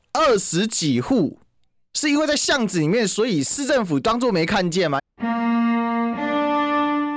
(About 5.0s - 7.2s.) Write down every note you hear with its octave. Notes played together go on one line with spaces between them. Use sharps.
A#3
D4